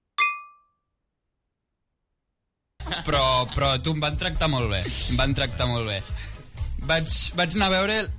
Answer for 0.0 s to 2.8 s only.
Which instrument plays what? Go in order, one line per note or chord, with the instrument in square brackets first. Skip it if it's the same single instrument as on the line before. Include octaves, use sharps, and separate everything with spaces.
[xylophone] D6 C7 D#7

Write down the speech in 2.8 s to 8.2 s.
però, però tu em van tractar molt bé, em van tractar molt bé. Vaig, vaig anar a veure